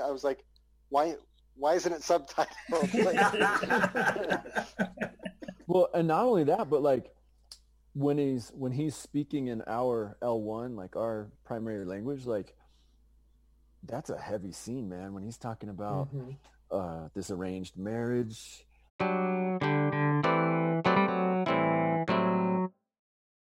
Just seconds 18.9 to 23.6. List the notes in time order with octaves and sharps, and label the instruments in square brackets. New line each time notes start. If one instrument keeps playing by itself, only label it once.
[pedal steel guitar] F#3 [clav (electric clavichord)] G3 D4 G4
[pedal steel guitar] D3 [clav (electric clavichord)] G3 D4 G4
[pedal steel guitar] D3
[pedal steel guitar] E3 [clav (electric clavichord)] A3 C4 G4 B4 D5
[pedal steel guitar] F#3 [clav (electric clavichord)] A3 C4 G4 B4 D5
[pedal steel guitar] G3
F#3
[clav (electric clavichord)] A2 G3 C4 E4 [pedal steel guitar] E3
[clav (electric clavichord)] A2 G3 C4 E4 [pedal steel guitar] F#3